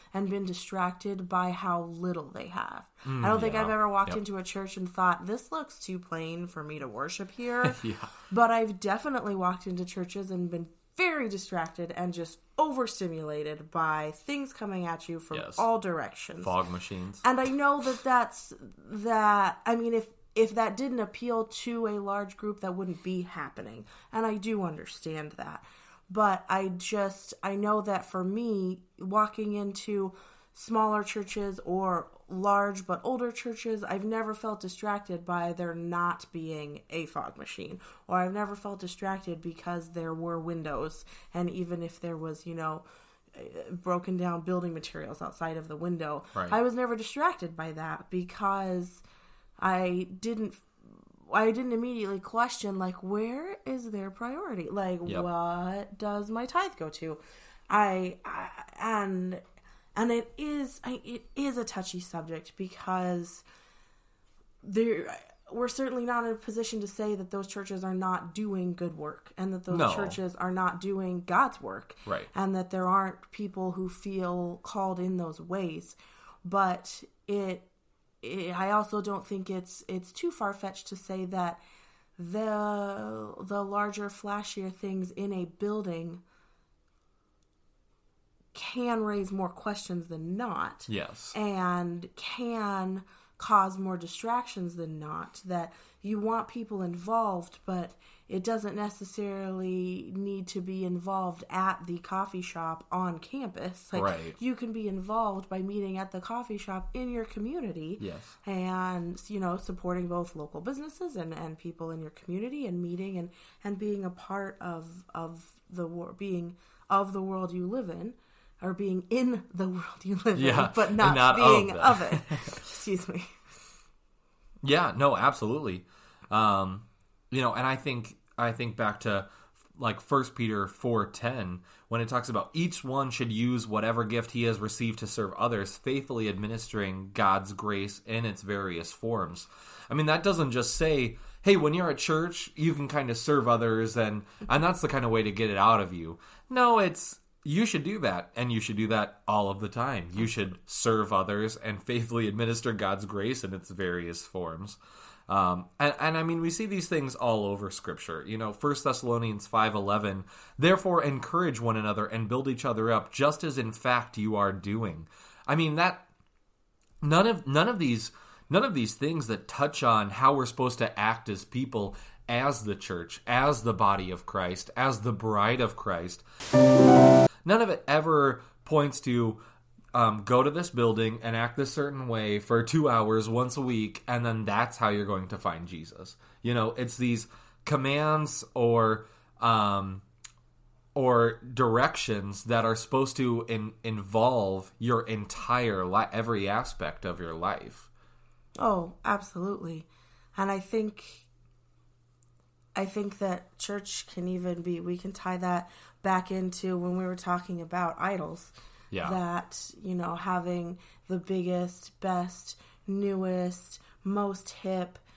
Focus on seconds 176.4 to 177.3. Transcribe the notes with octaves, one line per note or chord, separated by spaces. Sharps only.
C3 D5
G3 C4 E4
F#5
C3 E5